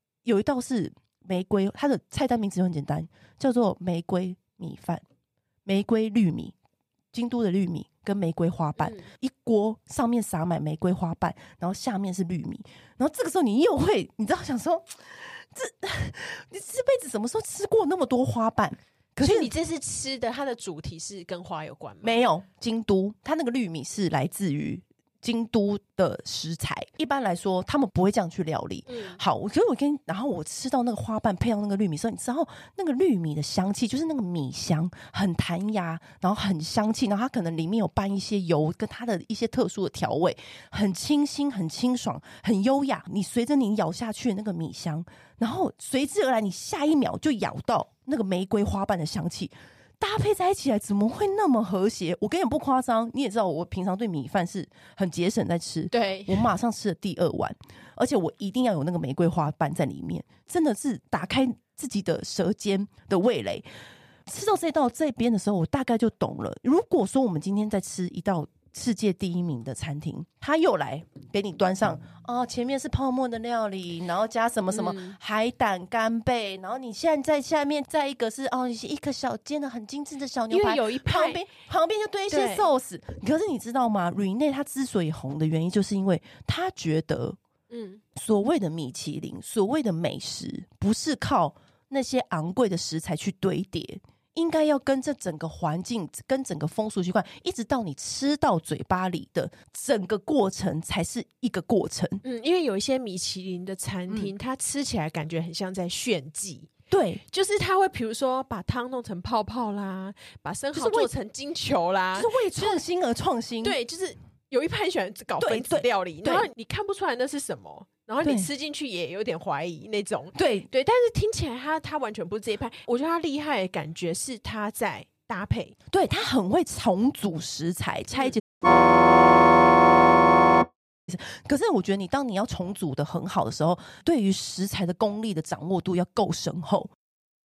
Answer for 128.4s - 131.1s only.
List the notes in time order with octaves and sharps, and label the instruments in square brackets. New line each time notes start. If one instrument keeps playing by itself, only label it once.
[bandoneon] E2 F#3 F4 C#6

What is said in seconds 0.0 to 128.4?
有一道是玫瑰，它的菜单名字很简单，叫做玫瑰米饭。玫瑰绿米，京都的绿米跟玫瑰花瓣、嗯、一锅，上面撒满玫瑰花瓣，然后下面是绿米，然后这个时候你又会，你知道想说，这你这辈子什么时候吃过那么多花瓣？可是你这次吃的，它的主题是跟花有关吗？没有，京都它那个绿米是来自于。京都的食材，一般来说他们不会这样去料理。嗯，好，我觉得我跟，然后我吃到那个花瓣配上那个绿米时候，你知道那个绿米的香气，就是那个米香很弹牙，然后很香气，然后它可能里面有拌一些油，跟它的一些特殊的调味，很清新、很清爽、很优雅。你随着你咬下去的那个米香，然后随之而来，你下一秒就咬到那个玫瑰花瓣的香气。搭配在一起来，怎么会那么和谐？我跟你不夸张，你也知道，我平常对米饭是很节省在吃。对，我马上吃了第二碗，而且我一定要有那个玫瑰花瓣在里面，真的是打开自己的舌尖的味蕾。吃到这道这边的时候，我大概就懂了。如果说我们今天在吃一道。世界第一名的餐厅，他又来给你端上哦，前面是泡沫的料理，然后加什么什么、嗯、海胆干贝，然后你现在在下面再一个是哦，一个小煎的很精致的小牛排，有一旁边旁边就堆一些寿司。可是你知道吗？Rene 他之所以红的原因，就是因为他觉得，嗯，所谓的米其林，所谓的美食，不是靠那些昂贵的食材去堆叠。应该要跟这整个环境、跟整个风俗习惯，一直到你吃到嘴巴里的整个过程，才是一个过程。嗯，因为有一些米其林的餐厅，嗯、它吃起来感觉很像在炫技。对，就是他会比如说把汤弄成泡泡啦，把生蚝做成金球啦，就是为创新而创新。对，就是有一派喜欢搞分子料理，然后你看不出来那是什么。然后你吃进去也有点怀疑那种，对对，但是听起来他他完全不是这一派。我觉得他厉害的感觉是他在搭配，对，他很会重组食材，拆解。